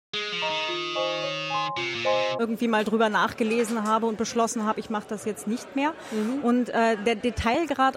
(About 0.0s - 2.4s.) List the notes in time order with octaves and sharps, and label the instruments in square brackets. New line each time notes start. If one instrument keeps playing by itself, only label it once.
[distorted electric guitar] G#3 [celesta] G#4
[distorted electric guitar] F3
[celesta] D#5 A#5 C#6
[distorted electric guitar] D#3
[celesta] F4
C5 D#5 G#5 C#6
C#5
G#5 C6
[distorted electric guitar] C3 [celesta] F4
[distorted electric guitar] A#2
[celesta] C5 D#5 G#5 C6
[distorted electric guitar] C3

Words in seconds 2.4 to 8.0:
irgendwie mal drüber nachgelesen habe und beschlossen habe, ich mache das jetzt nicht mehr. Mhm. Und äh, der Detailgrad